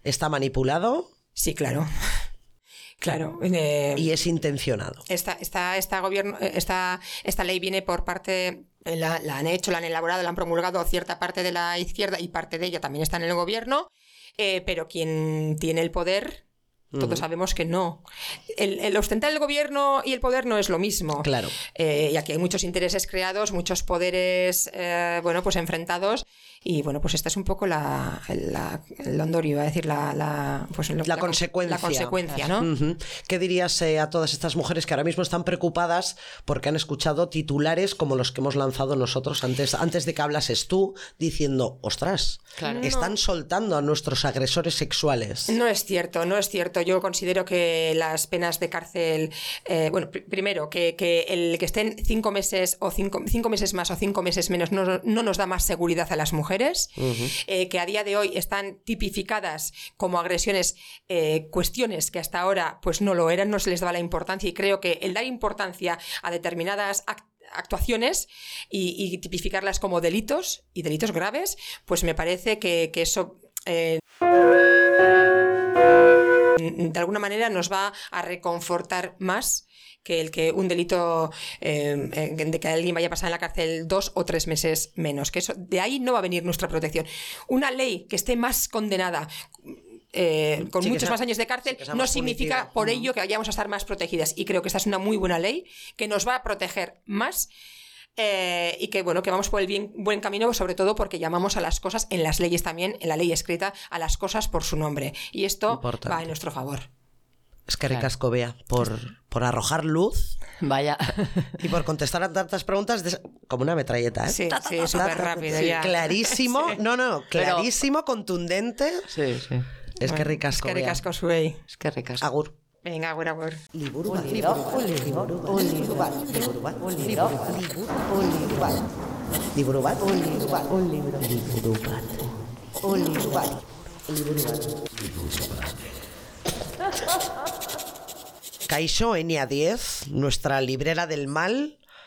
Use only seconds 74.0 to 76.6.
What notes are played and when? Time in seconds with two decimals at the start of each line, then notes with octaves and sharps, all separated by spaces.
74.21 F4
74.31 C#5
74.42 B4
74.53 C#5
74.99 F#4
75.75 F4 B4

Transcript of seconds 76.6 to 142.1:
de alguna manera nos va a reconfortar más que el que un delito eh, eh, de que alguien vaya a pasar en la cárcel dos o tres meses menos. Que eso, de ahí no va a venir nuestra protección. Una ley que esté más condenada. eh, con Sí, muchos sea- más años de cárcel, sí, no significa punitiva. por ello que vayamos a estar más protegidas. Y creo que esta es una muy buena ley que nos va a proteger más eh, y que bueno, que vamos por el bien, buen camino, sobre todo porque llamamos a las cosas en las leyes también, en la ley escrita, a las cosas por su nombre. Y esto Importante. va en nuestro favor. Es que Claro. ricasco, Bea, por, por arrojar luz Vaya. y por contestar a tantas preguntas de- como una metralleta, ¿eh? Sí, Ta, ta, sí, ta, ta, súper ta, ta. rápido Sí, ya. Clarísimo, no, no, clarísimo, contundente. Sí, sí. Es que ricasco, Es que ricasco. Es que ricas. Agur. Venga, agur, agur. Liburu bat. libro, un libro, un libro bat, Liburu bat. Kaixo Enia 10, nuestra librera del mal.